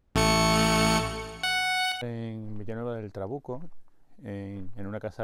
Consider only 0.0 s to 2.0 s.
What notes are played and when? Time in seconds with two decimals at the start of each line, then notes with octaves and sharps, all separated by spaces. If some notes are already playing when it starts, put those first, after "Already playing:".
0.15 A1 A3 C#7
1.43 F#5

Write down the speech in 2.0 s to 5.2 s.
en Villanueva del Trabuco, en, en una casa